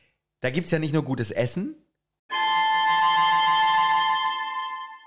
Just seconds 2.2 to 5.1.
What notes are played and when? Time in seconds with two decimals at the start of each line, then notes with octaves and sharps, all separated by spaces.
2.30 A5 C6